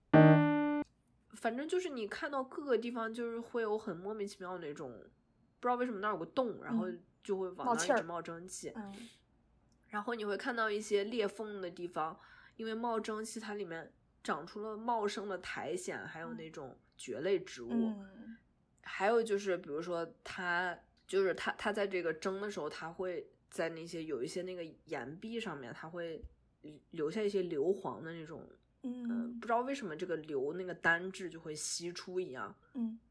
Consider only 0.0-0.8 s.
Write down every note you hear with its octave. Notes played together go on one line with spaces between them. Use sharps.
D#3 D4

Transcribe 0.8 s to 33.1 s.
反正就是你看到各个地方，就是会有很莫名其妙的那种，不知道为什么那儿有个洞，然后嗯就会往那儿一直冒蒸汽。嗯然后你会看到一些裂缝的地方，因为冒蒸汽，它里面长出了茂盛的苔藓，还有那种蕨类植物。嗯。还有就是，比如说它就是它它在这个蒸的时候，它会在那些有一些那个岩壁上面，它会留下一些硫磺的那种，嗯、嗯不知道为什么这个硫那个单质就会析出一样，嗯。